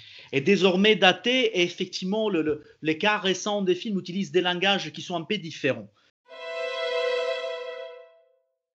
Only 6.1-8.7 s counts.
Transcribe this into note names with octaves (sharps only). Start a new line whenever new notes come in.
B4 C5 E5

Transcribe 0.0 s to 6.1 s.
Est désormais daté et effectivement, le, les cas récents des films utilisent des langages qui sont un peu différents,